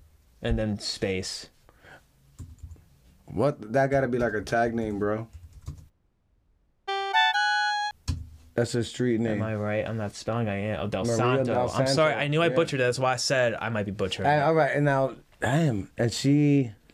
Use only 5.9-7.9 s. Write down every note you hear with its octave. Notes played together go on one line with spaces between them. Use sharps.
G4
F#5 A5
G#5 F#6